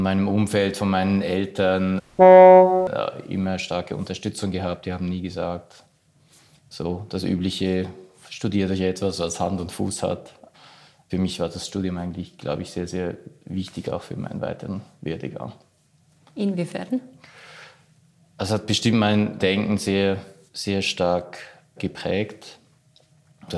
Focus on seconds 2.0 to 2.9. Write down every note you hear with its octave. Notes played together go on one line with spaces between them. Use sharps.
F#3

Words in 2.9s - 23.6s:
äh, immer starke Unterstützung gehabt. Die haben nie gesagt, so das Übliche, studiert euch etwas, was Hand und Fuß hat. Für mich war das Studium eigentlich, glaube ich, sehr, sehr wichtig, auch für meinen weiteren Werdegang. Inwiefern? Es hat bestimmt mein Denken sehr, sehr stark geprägt. Du